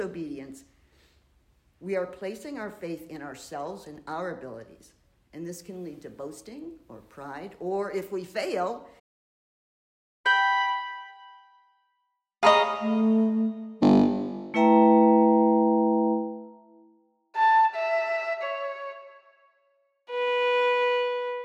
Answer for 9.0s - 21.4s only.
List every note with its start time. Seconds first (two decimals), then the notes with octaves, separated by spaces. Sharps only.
10.26 G5 B5
12.43 G#4 C#5 D#5 F5 A#5 B5
12.81 A3
13.81 G1 G3
14.54 A3 E4 B4 E5 G5 A#5
17.36 A5
17.76 E5
18.43 C#5
20.11 B4